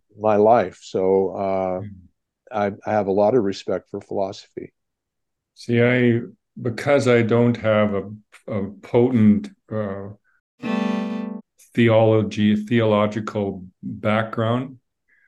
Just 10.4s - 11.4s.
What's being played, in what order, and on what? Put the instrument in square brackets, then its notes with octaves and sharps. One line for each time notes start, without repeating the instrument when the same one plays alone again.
[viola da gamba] G3 A3 B3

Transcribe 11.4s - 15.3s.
theology theological background